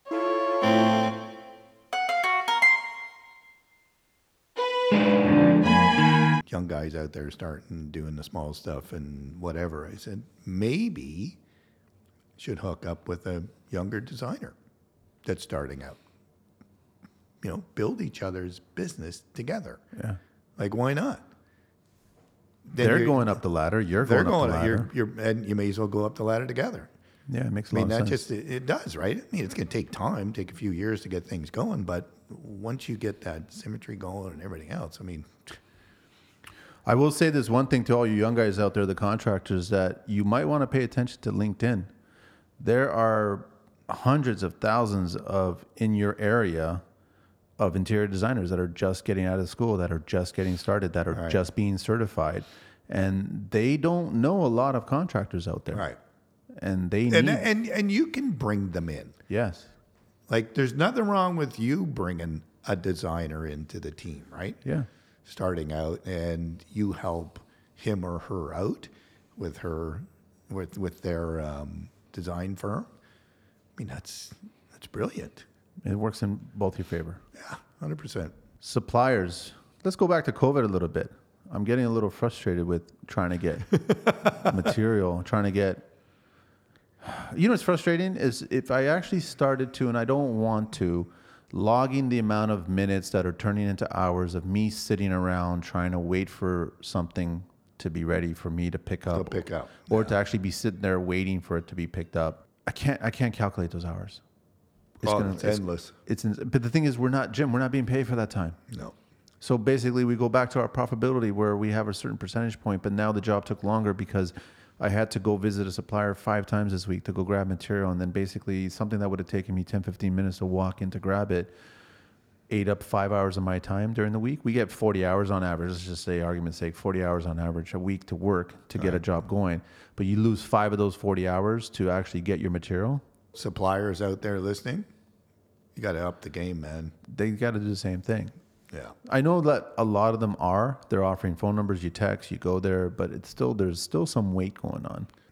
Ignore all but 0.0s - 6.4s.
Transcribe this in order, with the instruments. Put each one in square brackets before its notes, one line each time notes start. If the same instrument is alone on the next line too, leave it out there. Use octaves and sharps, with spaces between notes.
[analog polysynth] E4 F4 A4 [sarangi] C#5
[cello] A2 [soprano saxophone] C4
[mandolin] F#5
F5
F#4
A#4
C6
[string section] B4
[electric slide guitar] G#3 D4 D#4
[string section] F2 D3
[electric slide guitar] F2 [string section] A#3 G#5 B5
[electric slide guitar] D#3